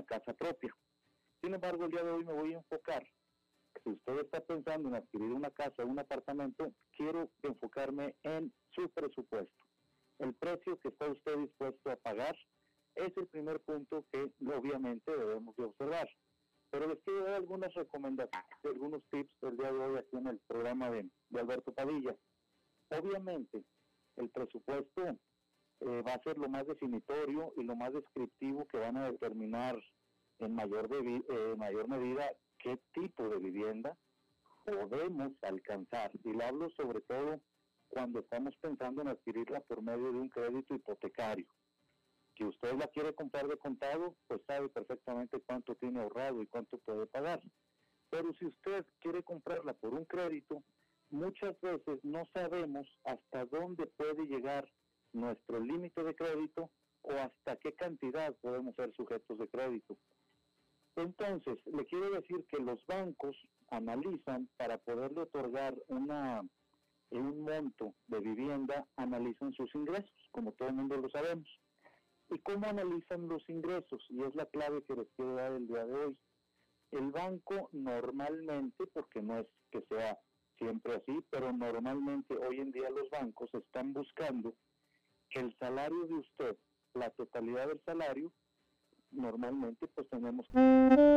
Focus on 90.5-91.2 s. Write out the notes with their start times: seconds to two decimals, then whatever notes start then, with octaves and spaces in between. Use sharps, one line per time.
90.56 C4
90.90 C4
90.96 D4